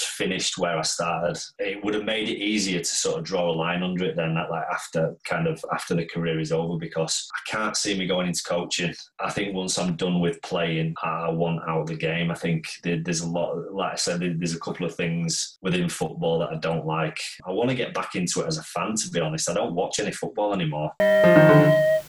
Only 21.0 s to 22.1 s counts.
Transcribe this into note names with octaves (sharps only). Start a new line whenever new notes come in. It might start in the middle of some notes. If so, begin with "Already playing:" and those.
Already playing: G3 D#5
F3
D#3
D3